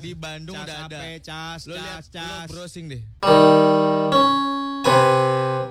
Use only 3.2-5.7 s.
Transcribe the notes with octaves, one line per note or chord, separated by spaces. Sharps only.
D#3 G3
C#4
C3 B4 G#5